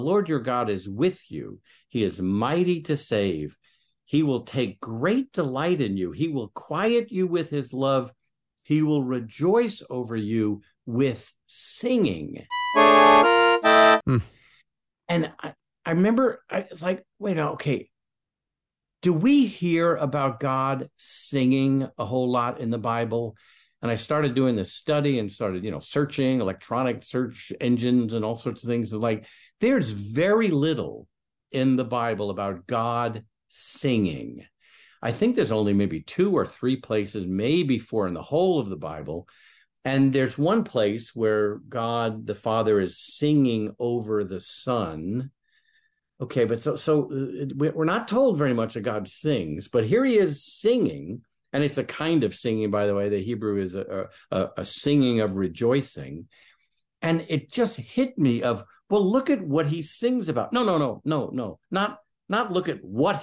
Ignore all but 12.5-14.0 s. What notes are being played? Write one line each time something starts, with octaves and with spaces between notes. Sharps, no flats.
B5
A3 D4 G#4 C#5 G#5 C#6
F4 A#4 F6
A3 E4 D#5 E5 G5 A5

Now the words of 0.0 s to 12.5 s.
Lord your God is with you. He is mighty to save. He will take great delight in you. He will quiet you with his love. He will rejoice over you with singing.